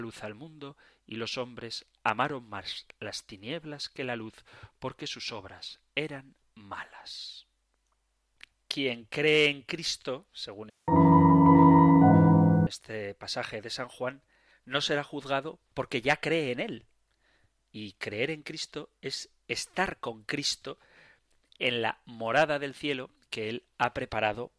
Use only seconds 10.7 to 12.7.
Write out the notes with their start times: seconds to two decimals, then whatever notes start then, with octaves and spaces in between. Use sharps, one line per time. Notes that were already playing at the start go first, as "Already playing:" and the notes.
10.88 E3 A#5
10.91 F#2 B5
11.05 A#5
11.12 B5
11.21 A#5
11.30 B5
11.38 A#5
11.45 F#2 C#3 E3 B5
11.55 A#5
11.62 B5
11.71 A#5
11.79 B5
11.88 A#5
12.01 G#2 E3 F#5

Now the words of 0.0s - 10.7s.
luz al mundo, y los hombres amaron más las tinieblas que la luz, porque sus obras eran malas. Quien cree en Cristo, según